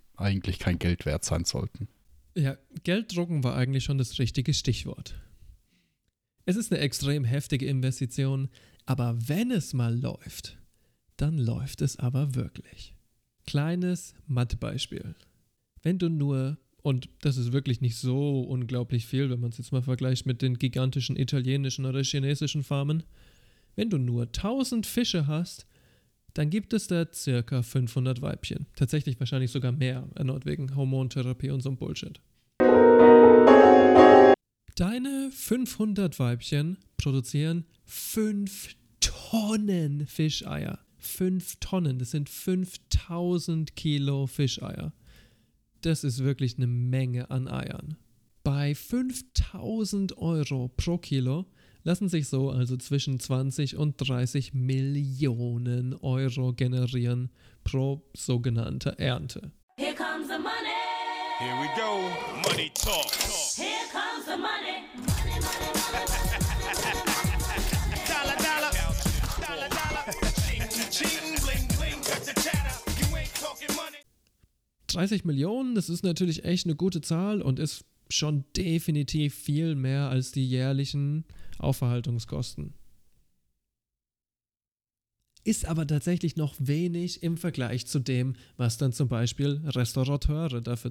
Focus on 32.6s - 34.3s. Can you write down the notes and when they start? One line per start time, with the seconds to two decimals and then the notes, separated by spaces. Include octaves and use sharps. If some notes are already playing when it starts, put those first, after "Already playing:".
Already playing: B3 D#4 F#4 C5
32.68 A4
32.74 A#4
32.99 B3 D#4 F#4 A#4
33.23 A4
33.47 C4 D#4 G#4 A4 C#5
33.63 F#4
33.80 F#4
33.95 C4 D#4 F#4 G#4 C#5
34.12 G4